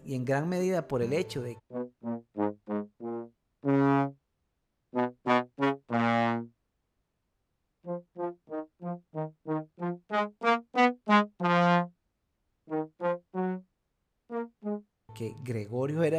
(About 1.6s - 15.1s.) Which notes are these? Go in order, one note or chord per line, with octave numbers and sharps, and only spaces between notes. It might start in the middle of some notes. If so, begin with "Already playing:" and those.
B2
A#2
G#2
G#2
A#2
C#3
B2
B2
C#3
A#2
F3
F3
D#3
F3
D#3
D#3
F3
G#3
A#3
B3
G#3
F3
D#3
F3
F#3
A#3
G#3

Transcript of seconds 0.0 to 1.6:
y en gran medida por el hecho de